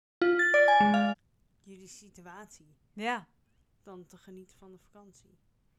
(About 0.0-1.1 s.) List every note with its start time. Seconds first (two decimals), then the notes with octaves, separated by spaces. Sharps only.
0.21 F4
0.39 A6
0.54 D5
0.68 G#5
0.80 G#3
0.94 F5